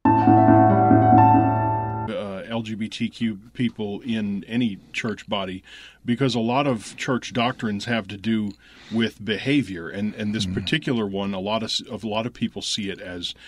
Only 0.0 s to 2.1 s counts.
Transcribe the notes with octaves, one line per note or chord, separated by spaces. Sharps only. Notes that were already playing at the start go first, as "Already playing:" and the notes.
A2 A5
F#5
A2
E5
A2
F#5
G3 F#5
E5
A2
F#5
A2
A5
A2